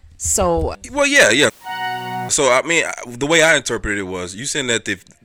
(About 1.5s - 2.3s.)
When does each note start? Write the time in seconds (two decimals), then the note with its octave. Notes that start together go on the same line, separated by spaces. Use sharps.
1.65 B2 F#3 F#5 A#5